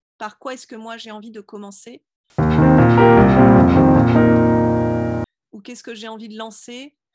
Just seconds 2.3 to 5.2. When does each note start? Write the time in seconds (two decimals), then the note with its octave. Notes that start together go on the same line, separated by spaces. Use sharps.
2.38 D#2
2.58 D#3 C4
2.78 A#2
2.98 A#3 G4 A#4
3.17 C2
3.36 A#2 G3 C4
3.56 F2
3.75 D#3 C4 G4
3.95 A#2
4.14 A#3 D#4 A#4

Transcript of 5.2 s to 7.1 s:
Ou qu'est-ce que j'ai envie de lancer?